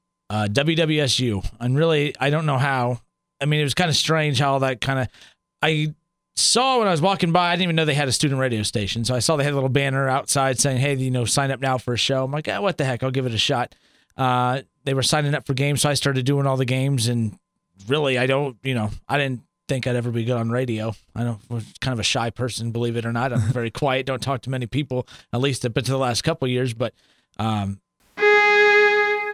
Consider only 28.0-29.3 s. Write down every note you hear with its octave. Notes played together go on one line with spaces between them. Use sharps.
G#4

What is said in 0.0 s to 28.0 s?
Uh, WWSU. And really, I don't know how. I mean, it was kind of strange how that kind of. I saw when I was walking by, I didn't even know they had a student radio station. So I saw they had a little banner outside saying, hey, you know, sign up now for a show. I'm like, ah, what the heck? I'll give it a shot. Uh, they were signing up for games. So I started doing all the games. And really, I don't, you know, I didn't think I'd ever be good on radio. I don't, was kind of a shy person, believe it or not. I'm very quiet, don't talk to many people, at least up to the last couple years. But, um,